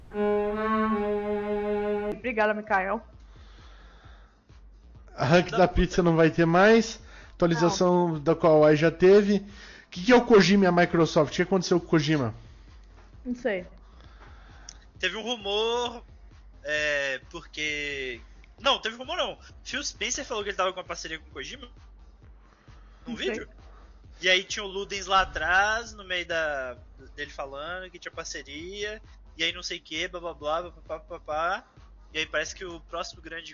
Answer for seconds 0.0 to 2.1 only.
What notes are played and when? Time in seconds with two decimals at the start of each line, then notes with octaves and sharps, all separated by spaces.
0.13 G#3
0.53 A3
0.93 G#3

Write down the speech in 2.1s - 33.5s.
obrigada, Mikael. A rank da pizza não vai ter mais. Atualização da qual aí já teve. O que, que é o Kojima e a Microsoft? O que aconteceu com o Kojima? Não sei. Teve um rumor, é, porque... Não, teve rumor não. Phil Spencer falou que ele tava com uma parceria com o Kojima. Num vídeo. E aí tinha o Ludens lá atrás, no meio da, dele falando que tinha parceria. E aí não sei o que, blá blá blá, blá blá blá. E aí parece que o próximo grande